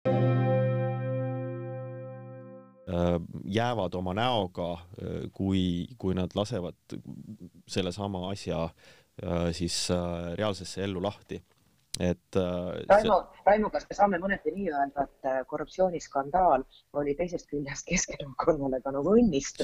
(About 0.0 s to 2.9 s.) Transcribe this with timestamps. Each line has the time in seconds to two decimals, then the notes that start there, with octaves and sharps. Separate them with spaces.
0.05 B2 G3 C4 F4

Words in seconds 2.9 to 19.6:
jäävad oma näoga, kui, kui nad lasevad sellesama asja Äh, siis äh, reaalsesse ellu lahti. Et äh, Raimo see..., Raimo, kas me saame mõneti nii öelda, et korruptsiooniskandaal oli teisest küljest Keskerakonnale ka nagu õnnistus?